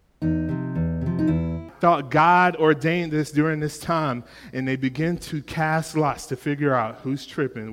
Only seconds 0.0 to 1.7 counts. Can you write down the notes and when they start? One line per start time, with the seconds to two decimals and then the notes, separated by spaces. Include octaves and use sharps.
0.22 E2 D#4
0.49 C3 F3
0.75 E2
1.01 C3 F3
1.19 D#4
1.27 E2 E4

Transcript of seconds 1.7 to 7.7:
thought God ordained this during this time. And they begin to cast lots to figure out who's tripping.